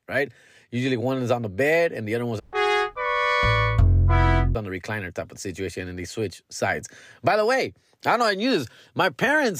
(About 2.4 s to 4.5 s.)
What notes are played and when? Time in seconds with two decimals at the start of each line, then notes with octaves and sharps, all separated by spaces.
2.53 F#4 G#4
2.98 B4 D5 C#6
3.43 A1
3.78 F1 C3
4.08 B3 E4